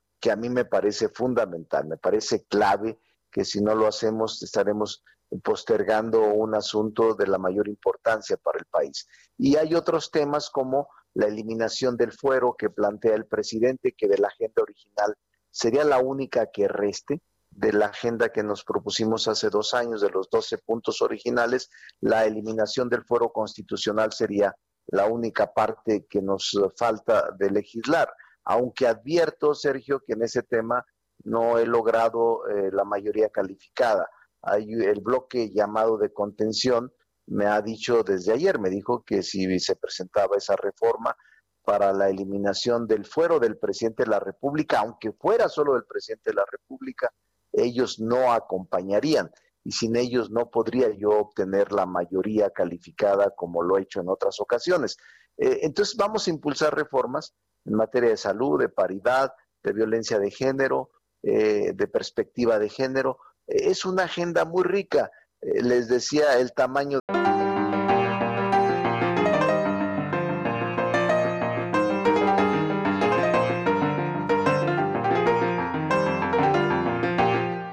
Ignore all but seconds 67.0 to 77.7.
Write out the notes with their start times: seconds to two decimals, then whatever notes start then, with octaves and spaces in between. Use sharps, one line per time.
67.09 G3
67.14 F4
67.25 G#2 G4
67.40 G3
67.56 G#2
67.73 G3
67.88 A#2 G4
68.05 G3
68.21 A#2
68.37 G3
68.52 A#2 G4
68.69 F3
68.85 A#2
69.01 F3
69.17 G2 G#4
69.26 D#5
69.33 D#3 D5
69.41 C5
69.49 G3 D#5
69.65 G2
69.81 G2
69.98 D3
70.13 F3 C5
70.29 G2
70.45 A#2
70.61 F3
70.77 A#2 C5
70.94 F3 D5
71.09 A#2 D#5
71.25 F3
71.41 A#2
71.57 F3
71.73 G#2 C5
71.90 G3
72.05 G#2 A#4
72.16 G#4
72.21 G3
72.27 G4
72.38 G2 G#4
72.53 D#3
72.70 G3
72.85 G2
73.01 A#2 G#4
73.12 C5
73.18 F3
73.23 D#5
73.34 A#2 C5
73.50 F3
73.66 G2 A#4
73.82 D3
73.98 F3
74.14 G2
74.29 G2 A#4
74.46 D3 C5
74.62 F3
74.67 F4
74.77 G2 G4
74.95 A#2
75.04 G4
75.11 F3 G#4
75.26 A#2 A#4
75.42 F3
75.58 F2
75.74 D#3
75.90 G3 C5
76.06 F2
76.22 F2
76.33 A#4
76.39 D3 G4
76.54 G3 F4
76.70 F2
76.86 A#2
77.03 F3
77.18 A#2 G4
77.34 F3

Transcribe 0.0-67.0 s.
que a mí me parece fundamental, me parece clave que si no lo hacemos estaremos postergando un asunto de la mayor importancia para el país. Y hay otros temas como la eliminación del fuero que plantea el presidente, que de la agenda original sería la única que reste de la agenda que nos propusimos hace dos años, de los 12 puntos originales, la eliminación del fuero constitucional sería la única parte que nos falta de legislar. Aunque advierto, Sergio, que en ese tema no he logrado eh, la mayoría calificada. Hay el bloque llamado de contención, me ha dicho desde ayer, me dijo que si se presentaba esa reforma para la eliminación del fuero del presidente de la República, aunque fuera solo del presidente de la República, ellos no acompañarían y sin ellos no podría yo obtener la mayoría calificada como lo he hecho en otras ocasiones. Eh, entonces vamos a impulsar reformas en materia de salud, de paridad, de violencia de género, eh, de perspectiva de género. Eh, es una agenda muy rica les decía el tamaño